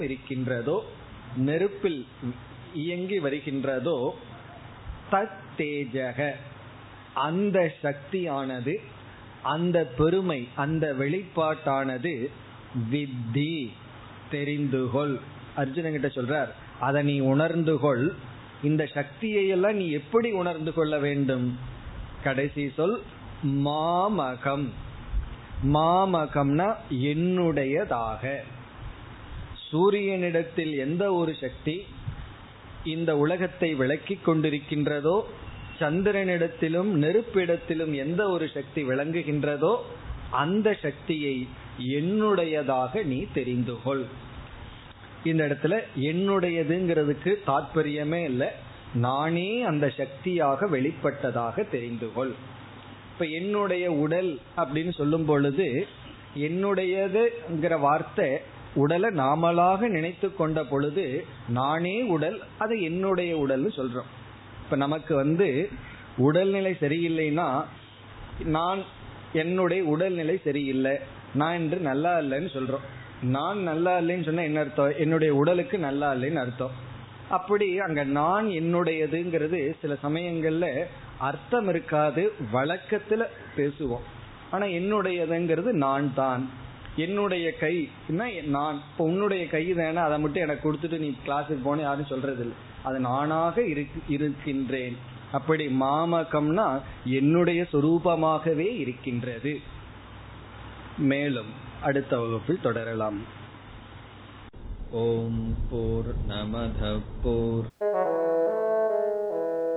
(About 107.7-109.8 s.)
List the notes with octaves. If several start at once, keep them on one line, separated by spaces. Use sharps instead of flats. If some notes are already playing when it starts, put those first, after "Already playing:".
G#3
F#3
E3
A3
G#3
E3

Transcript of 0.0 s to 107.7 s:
இருக்கின்றதோ நெருப்பில் இயங்கி வருகின்றதோ தத் தேஜக. அந்த சக்தியானது அந்த பெருமை அந்த வெளிப்பாட்டானது வித்தி. தெரிந்துகொள். அர்ஜுனன் கிட்ட சொல்றார் அதை நீ உணர்ந்து கொள் இந்த சக்தியை எல்லாம் நீ எப்படி உணர்ந்து கொள்ள வேண்டும்? கடைசி சொல் மாமகம். மாமகம்னா என்னுடையதாக. சூரியனிடத்தில் எந்த ஒரு சக்தி இந்த உலகத்தை விளக்கிக் கொண்டிருக்கின்றதோ சந்திரனிடத்திலும் நெருப்பிடத்திலும் எந்த ஒரு சக்தி விளங்குகின்றதோ அந்த சக்தியை என்னுடையதாக நீ தெரிந்து கொள். இந்த இடத்துல என்னுடையதுங்கிறதுக்கு தாற்பயமே இல்லை. நானே அந்த சக்தியாக வெளிப்பட்டதாக தெரிந்து கொள். இப்ப என்னுடைய உடல் அப்படின்னு சொல்லும் பொழுது என்னுடையதுங்கிற வார்த்தை உடலை நாமளாக நினைத்து கொண்ட பொழுது நானே உடல் அதை என்னுடைய உடல்னு சொல்றோம். இப்ப நமக்கு வந்து உடல்நிலை சரியில்லைன்னா நான் என்னுடைய உடல்நிலை சரியில்லை நான் என்று நல்லா இல்லைன்னு சொல்றோம். நான் நல்லா இல்லைன்னு சொன்னா என்ன அர்த்தம்? என்னுடைய உடலுக்கு நல்லா இல்லைன்னு அர்த்தம். அப்படி அங்க நான் என்னுடையதுங்கிறது சில சமயங்கள்ல அர்த்தம் இருக்காது வழக்கத்துல பேசுவோம். ஆனா என்னுடையதுங்கிறது நான் தான் என்னுடைய கை நான் இப்போ உன்னுடைய கை தானே அதை மட்டும் எனக்கு கொடுத்துட்டு நீ கிளாஸுக்கு போன யாரும் சொல்றது இல்லை அது நானாக இருக்கின்றேன். அப்படி மாமகம்னா என்னுடைய சொரூபமாகவே இருக்கின்றது. மேலும் அடுத்த வகுப்பில் தொடரலாம். ஓம் போர் நமத போர்